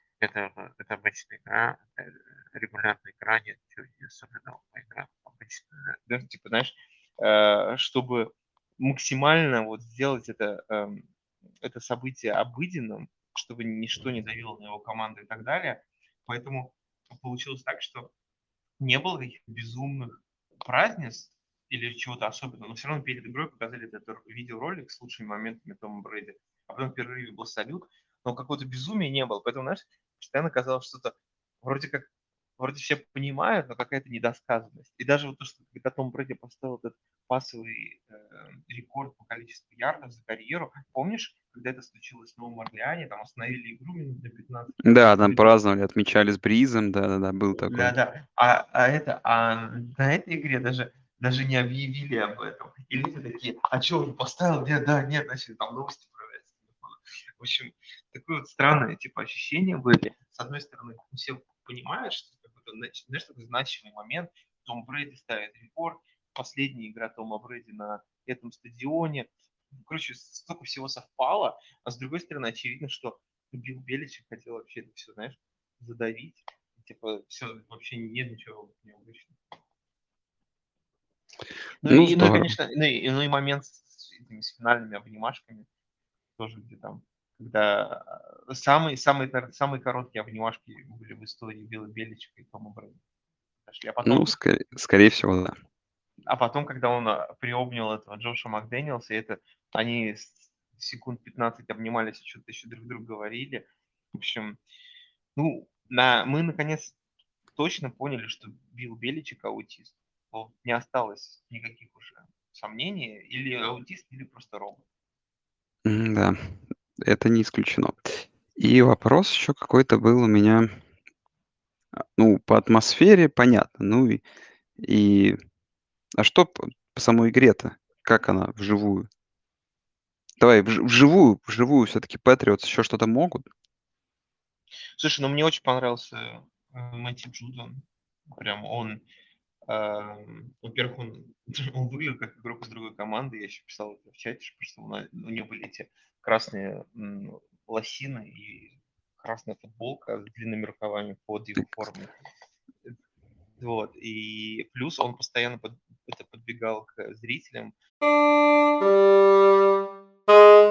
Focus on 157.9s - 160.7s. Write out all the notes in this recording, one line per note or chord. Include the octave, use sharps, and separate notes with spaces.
D4
G3
G#3